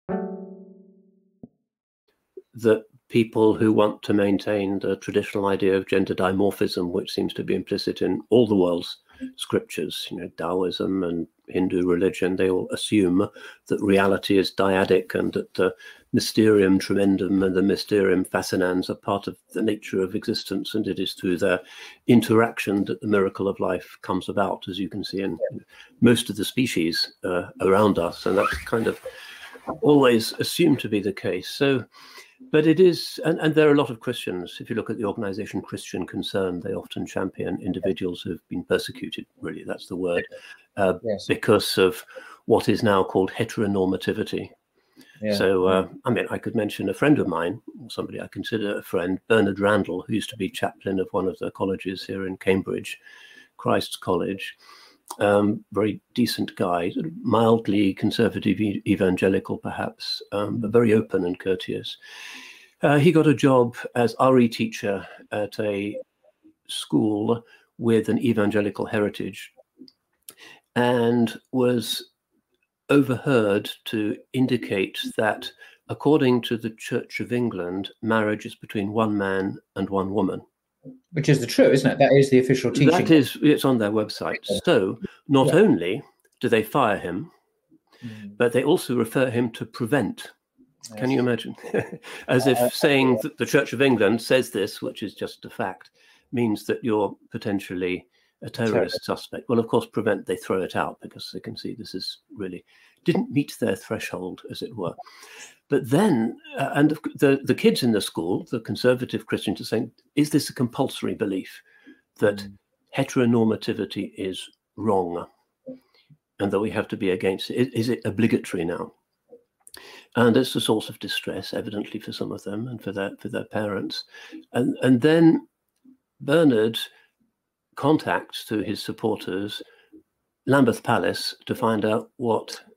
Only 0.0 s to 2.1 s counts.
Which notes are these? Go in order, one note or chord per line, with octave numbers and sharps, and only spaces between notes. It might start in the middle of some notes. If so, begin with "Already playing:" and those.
F#3 G3 A3 F#5